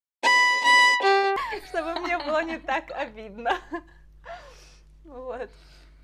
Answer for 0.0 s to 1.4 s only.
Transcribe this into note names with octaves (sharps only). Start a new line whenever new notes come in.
B5
B5
G4